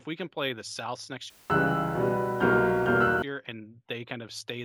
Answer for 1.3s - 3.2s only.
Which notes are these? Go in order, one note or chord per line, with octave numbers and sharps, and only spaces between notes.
C#2 C#3 E3 G3 E6 F#6
B2 G3 B3
C2 B2 F#3 A#3 F6 G6
E2 B2 G3 A#3 F6 G6
E6 F#6